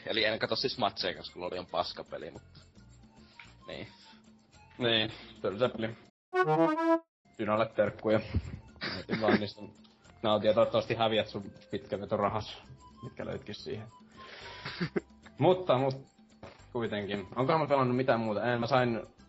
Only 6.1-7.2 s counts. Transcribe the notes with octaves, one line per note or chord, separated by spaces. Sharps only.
F#4
D#3
E3
D#4
E4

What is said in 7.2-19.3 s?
Dynalle terkkuja. Mietin vaan niistä nautia. Toivottavasti häviät sun rahas, mitkä löytkin siihen. mutta, mutta kuitenkin. Onkohan mä pelannut mitään muuta? En, mä sain